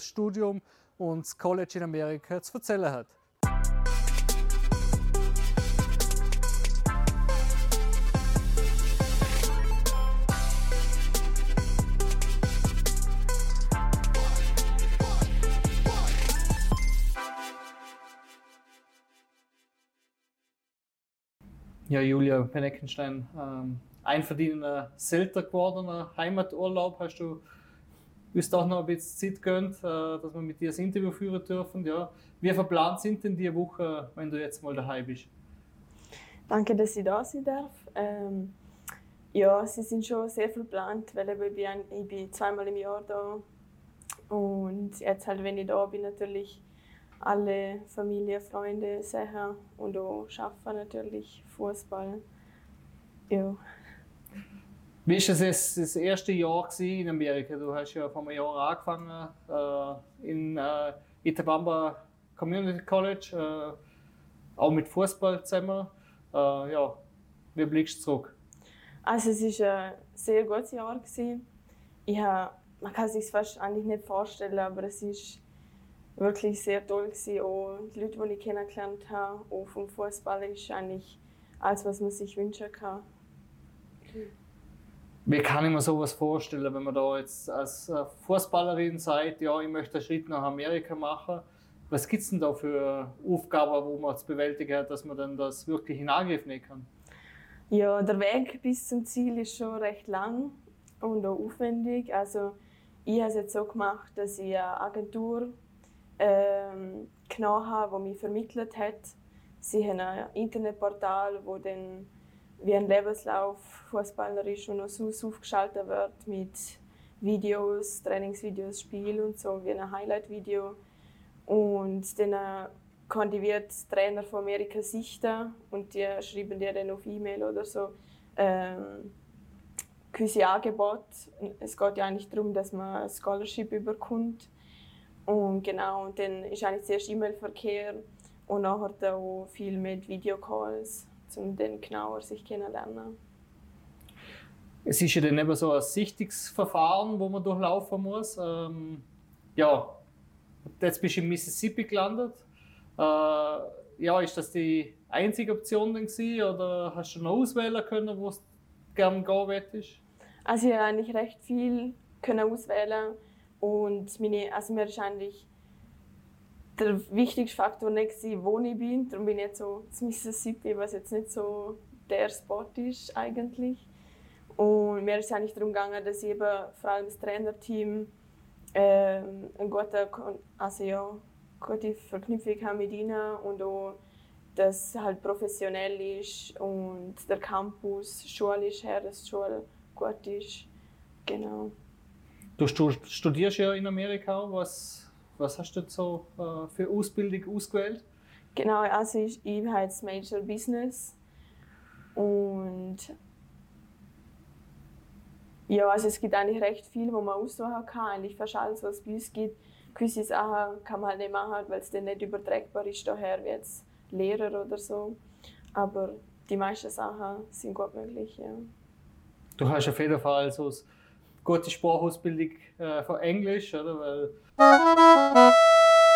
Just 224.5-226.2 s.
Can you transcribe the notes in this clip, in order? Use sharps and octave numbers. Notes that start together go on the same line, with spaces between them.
C#4 D#5
F#5
E4
E5
E4 E5
C#4
B3 E5